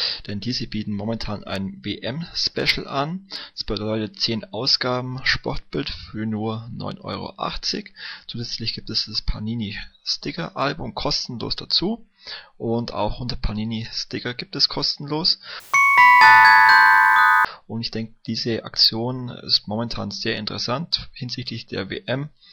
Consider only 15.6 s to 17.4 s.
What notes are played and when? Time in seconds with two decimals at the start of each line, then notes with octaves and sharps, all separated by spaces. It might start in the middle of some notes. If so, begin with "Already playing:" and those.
15.74 C6 C#6 C#7
15.98 B5 B6
16.21 A5 D#6 F#6 A6
16.45 G#6
16.69 C6 G6
17.16 D#6 F#6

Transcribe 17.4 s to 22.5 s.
und ich denke diese Aktion ist momentan sehr interessant hinsichtlich der WM